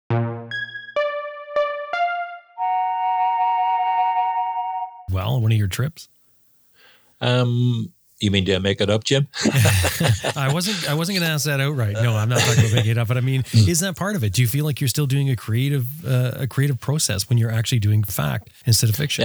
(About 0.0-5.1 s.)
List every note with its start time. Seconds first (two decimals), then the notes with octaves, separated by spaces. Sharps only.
0.10 A#2
0.51 G#6
0.96 D5
1.56 D5
1.93 F5
2.58 F#5 A#5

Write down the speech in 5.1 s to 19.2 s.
well? One of your trips? Um, you mean do I make it up, Jim? I wasn't. I wasn't going to ask that outright. No, I'm not talking about making it up. But I mean, is that part of it? Do you feel like you're still doing a creative, uh, a creative process when you're actually doing fact instead of fiction?